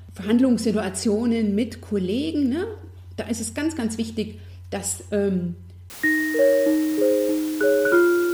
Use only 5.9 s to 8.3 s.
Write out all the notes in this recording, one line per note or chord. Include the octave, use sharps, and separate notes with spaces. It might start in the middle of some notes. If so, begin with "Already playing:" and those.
D#4 A#6
A#4 C#5
D#4
G#4 C5
D#4
G#4 C#5 F#6
F#6
F4 F6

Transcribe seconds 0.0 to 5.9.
Verhandlungssituationen mit Kollegen. Ne? Da ist es ganz, ganz wichtig, dass ähm,